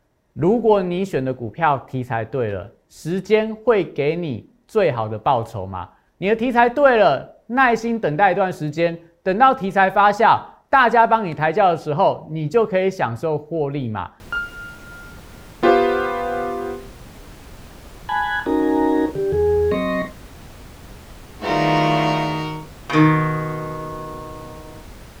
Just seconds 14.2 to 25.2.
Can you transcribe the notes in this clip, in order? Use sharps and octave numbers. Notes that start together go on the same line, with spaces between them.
F6
B3 F4 G4 B4 C5
G#5 A5 B5 F#6 G#6
C#4 D#4 F#4 A#4 G#5 A#5
D3 G4
E2 G#4
F#3 C4 D#5 C6 C#6 A#6
E2 D#3 G3 A3 F4 F#4 A#4
B2 D#3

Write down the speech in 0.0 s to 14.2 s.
如果你选的股票题材对了，时间会给你最好的报酬嘛？你的题材对了，耐心等待一段时间，等到题材发酵，大家帮你抬轿的时候，你就可以享受获利嘛。